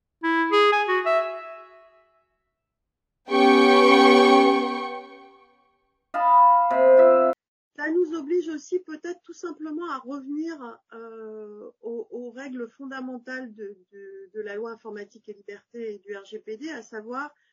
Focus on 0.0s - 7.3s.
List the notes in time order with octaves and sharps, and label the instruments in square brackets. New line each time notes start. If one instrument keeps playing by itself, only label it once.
[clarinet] E4
G#4
G#5
F#4
E5
[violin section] B3 G5 C#6 [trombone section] C#4 G4
[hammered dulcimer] D#5 F5 A5 B5
C3
F4 E5